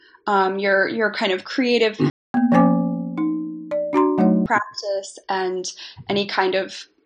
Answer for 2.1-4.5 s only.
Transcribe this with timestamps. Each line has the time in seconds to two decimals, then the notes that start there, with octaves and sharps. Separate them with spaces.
2.34 A#3 B3
2.52 F3 A#3 C#4 C5 G#5 D6
3.18 D#4
3.71 D5
3.93 D4 F#4 A#5 C6
4.18 F#3 A3 D#4 C#5 F#5